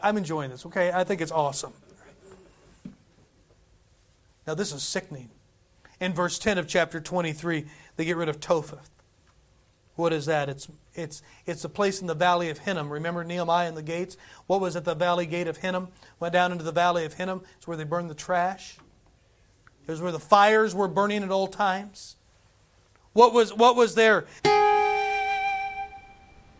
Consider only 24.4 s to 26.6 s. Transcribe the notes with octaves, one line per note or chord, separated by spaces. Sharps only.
G#4 G5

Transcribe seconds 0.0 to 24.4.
I'm enjoying this, okay? I think it's awesome. Now, this is sickening. In verse 10 of chapter 23, they get rid of Topheth. What is that? It's, it's, it's a place in the valley of Hinnom. Remember Nehemiah and the gates? What was at the valley gate of Hinnom? Went down into the valley of Hinnom. It's where they burned the trash. It was where the fires were burning at all times. What was, what was there?